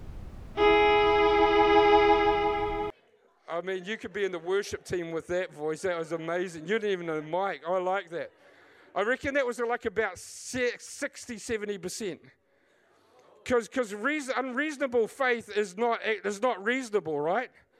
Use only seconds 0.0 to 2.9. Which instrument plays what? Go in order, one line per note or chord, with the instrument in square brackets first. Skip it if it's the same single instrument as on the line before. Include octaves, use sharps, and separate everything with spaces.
[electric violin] E4 G#4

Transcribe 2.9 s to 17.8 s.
I mean, you could be in the worship team with that voice. That was amazing. You didn't even know Mike. I like that. I reckon that was like about 60, 70%. Because reason, unreasonable faith is not, is not reasonable, right?